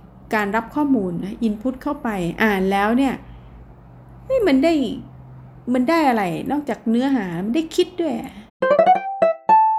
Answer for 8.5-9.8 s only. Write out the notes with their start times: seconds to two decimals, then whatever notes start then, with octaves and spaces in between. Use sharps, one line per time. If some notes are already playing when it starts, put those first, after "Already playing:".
8.62 C5
8.70 D5
8.79 E5
8.86 F#5
8.95 G5
9.22 E5
9.49 A5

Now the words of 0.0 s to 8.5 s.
การรับข้อมูลนะอินพุตเข้าไปอ่านแล้วเนี่ยมันได้มันได้อะไรนอกจากเนื้อหามันได้คิดด้วย